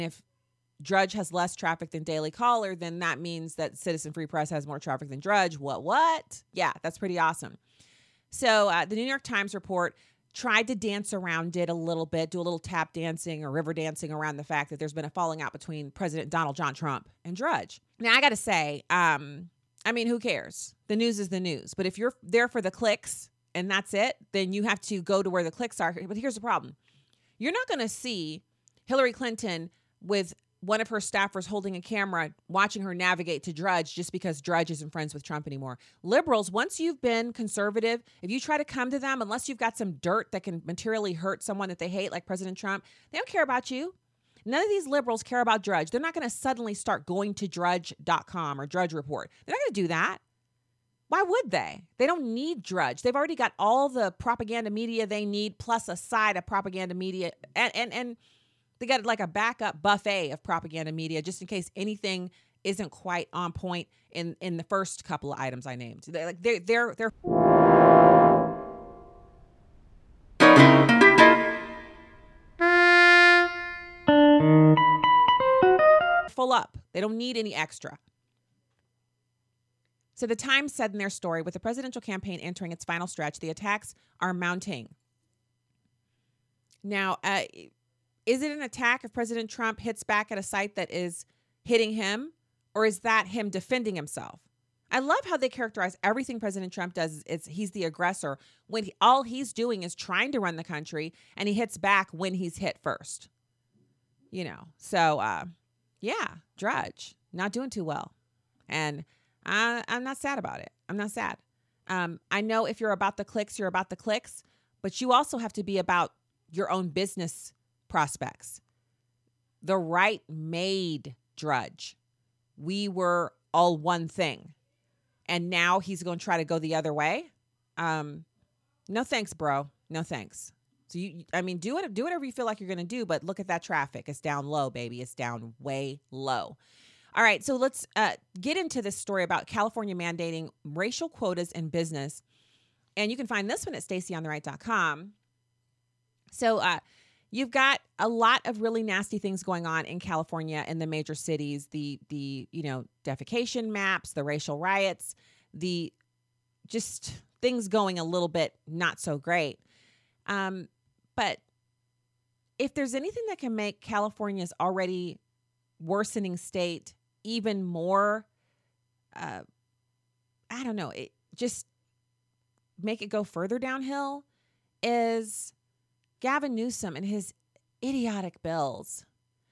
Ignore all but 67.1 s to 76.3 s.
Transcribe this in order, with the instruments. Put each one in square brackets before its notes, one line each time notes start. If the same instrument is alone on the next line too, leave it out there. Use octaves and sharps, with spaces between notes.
[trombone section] A1 D#2 C3 E3 F4
[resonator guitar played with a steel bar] F3 B3 D#4 A#4 C#5 D5
C#3 A3 C4 D#4 E4 A#4
A#3
E4 G4
A#3 E4 F4 A4 D#5
[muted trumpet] F4
[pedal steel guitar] D4
D#3
B5
B5
B5
C5
F#4
D#5
F5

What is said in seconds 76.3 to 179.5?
full up. They don't need any extra. So the Times said in their story, with the presidential campaign entering its final stretch, the attacks are mounting. Now, uh, is it an attack if President Trump hits back at a site that is hitting him, or is that him defending himself? I love how they characterize everything President Trump does. It's he's the aggressor when he, all he's doing is trying to run the country, and he hits back when he's hit first. You know, so uh, yeah, Drudge not doing too well, and I, I'm not sad about it. I'm not sad. Um, I know if you're about the clicks, you're about the clicks, but you also have to be about your own business prospects. The right made Drudge. We were all one thing. And now he's going to try to go the other way. Um, no thanks, bro. No thanks. So you, I mean, do it, do whatever you feel like you're going to do, but look at that traffic. It's down low, baby. It's down way low. All right, so let's uh, get into this story about California mandating racial quotas in business, and you can find this one at StacyOnTheRight.com. So, uh, you've got a lot of really nasty things going on in California in the major cities the the you know defecation maps the racial riots the just things going a little bit not so great. Um, but if there's anything that can make California's already worsening state even more uh, I don't know it just make it go further downhill is Gavin Newsom and his idiotic bills.